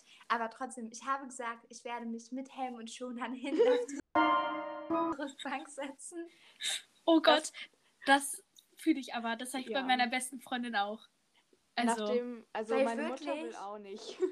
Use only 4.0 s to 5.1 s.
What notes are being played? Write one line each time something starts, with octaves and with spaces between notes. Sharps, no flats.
D#4 D5 F5 A#5 C6
E4 D#6